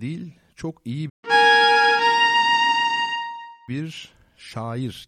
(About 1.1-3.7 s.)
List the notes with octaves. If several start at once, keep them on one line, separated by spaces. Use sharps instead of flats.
A#4 G#5
A#5